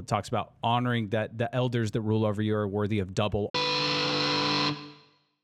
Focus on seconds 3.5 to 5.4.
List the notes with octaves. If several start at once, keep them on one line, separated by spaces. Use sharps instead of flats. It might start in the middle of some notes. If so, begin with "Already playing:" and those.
D3 B4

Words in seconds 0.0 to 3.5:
It talks about honoring that the elders that rule over you are worthy of double